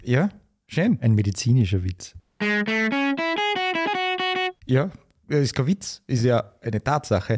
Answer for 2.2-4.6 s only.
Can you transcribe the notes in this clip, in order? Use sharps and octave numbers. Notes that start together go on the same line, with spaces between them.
G#3
A3
C#4
E4
G#4
F#4
E4
G#4
F#4
F#4
F#4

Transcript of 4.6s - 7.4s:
Ja, ist kein Witz, ist ja eine Tatsache.